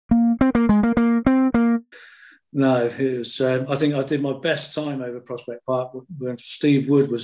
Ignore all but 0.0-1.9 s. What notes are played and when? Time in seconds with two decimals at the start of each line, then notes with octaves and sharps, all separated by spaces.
0.11 A#3
0.41 C4
0.55 A#3
0.69 G#3
0.83 A#3
0.97 A#3
1.26 C4
1.54 A#3